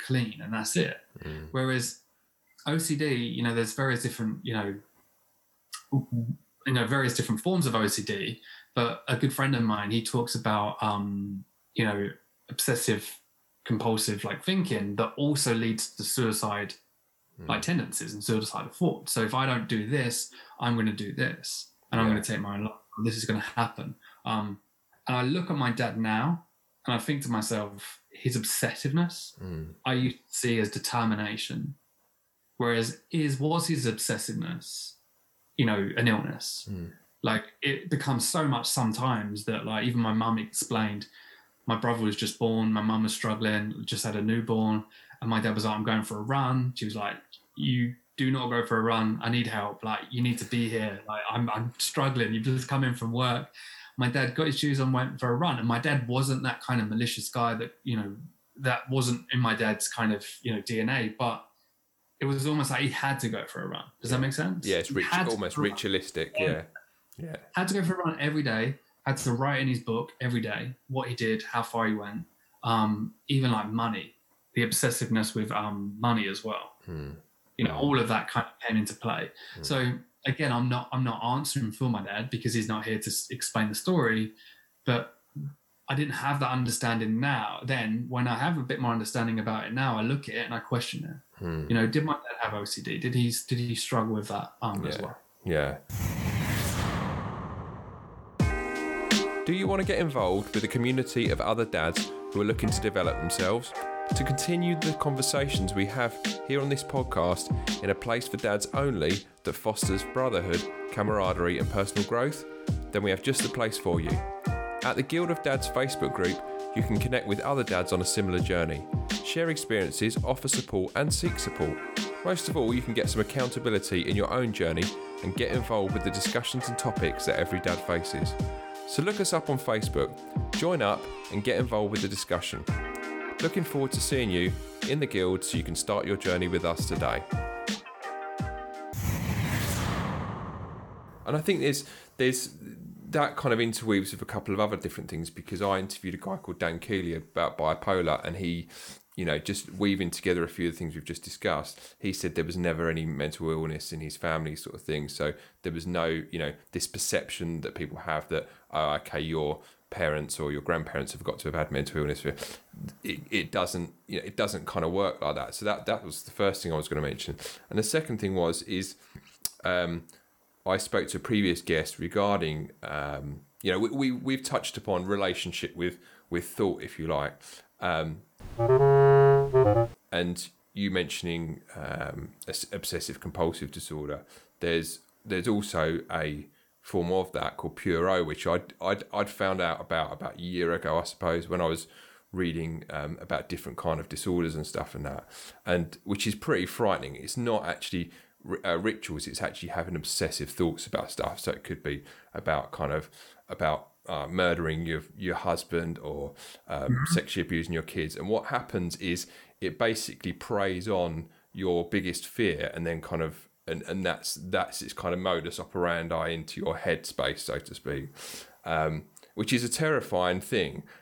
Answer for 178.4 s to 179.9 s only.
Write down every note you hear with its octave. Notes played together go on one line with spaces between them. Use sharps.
A#2
C3
C#3
C3
G#2
A#2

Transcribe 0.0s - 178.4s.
clean and that's it. Mm. Whereas OCD, you know, there's various different, you know, you know various different forms of OCD. But a good friend of mine, he talks about um, you know obsessive compulsive like thinking that also leads to suicide mm. like tendencies and suicidal thoughts. So if I don't do this, I'm going to do this, and yeah. I'm going to take my own life. This is going to happen. Um, and I look at my dad now, and I think to myself, his obsessiveness mm. I used to see as determination, whereas is was his obsessiveness you know, an illness. Mm. Like it becomes so much sometimes that like even my mum explained, my brother was just born, my mum was struggling, just had a newborn, and my dad was like, I'm going for a run. She was like, You do not go for a run. I need help. Like you need to be here. Like I'm I'm struggling. You've just come in from work. My dad got his shoes on, went for a run. And my dad wasn't that kind of malicious guy that, you know, that wasn't in my dad's kind of, you know, DNA. But it was almost like he had to go for a run. Does yeah. that make sense? Yeah, it's rich, almost ritualistic. Yeah. yeah. Had to go for a run every day. Had to write in his book every day what he did, how far he went. Um, even like money, the obsessiveness with um, money as well. Hmm. You know, all of that kind of came into play. Hmm. So again, I'm not I'm not answering for my dad because he's not here to explain the story, but I didn't have that understanding now. Then, when I have a bit more understanding about it now, I look at it and I question it. Hmm. You know, did my dad have OCD? Did he did he struggle with that um, yeah. as well? Yeah. Do you want to get involved with a community of other dads who are looking to develop themselves? To continue the conversations we have here on this podcast in a place for dads only that fosters brotherhood, camaraderie, and personal growth? Then we have just the place for you. At the Guild of Dads Facebook group, you can connect with other dads on a similar journey, share experiences, offer support, and seek support. Most of all, you can get some accountability in your own journey and get involved with the discussions and topics that every dad faces. So look us up on Facebook, join up, and get involved with the discussion. Looking forward to seeing you in the Guild so you can start your journey with us today. And I think there's there's that kind of interweaves with a couple of other different things because I interviewed a guy called Dan Keeley about bipolar and he, you know, just weaving together a few of the things we've just discussed, he said there was never any mental illness in his family, sort of thing. So there was no, you know, this perception that people have that, oh, okay, your parents or your grandparents have got to have had mental illness. It, it doesn't, you know, it doesn't kind of work like that. So that that was the first thing I was going to mention, and the second thing was is. Um, I spoke to a previous guest regarding, um, you know, we, we have touched upon relationship with with thought, if you like, um,